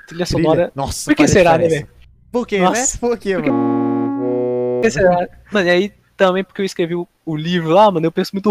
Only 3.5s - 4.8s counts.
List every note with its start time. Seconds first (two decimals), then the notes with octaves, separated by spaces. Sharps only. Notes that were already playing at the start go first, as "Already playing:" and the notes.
Already playing: A#2 C#4
4.14 B2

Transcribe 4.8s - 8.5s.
que será? Mano, e aí também porque eu escrevi o, o livro lá, mano, eu penso muito